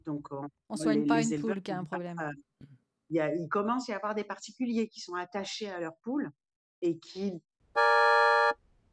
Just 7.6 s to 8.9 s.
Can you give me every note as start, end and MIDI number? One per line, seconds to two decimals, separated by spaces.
7.76 8.50 70
7.76 8.50 74
7.76 8.50 80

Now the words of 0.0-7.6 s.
Donc, on ne soigne pas une poule qui a un problème. il, y a, il commence à y avoir des particuliers qui sont attachés à leur poule et qui,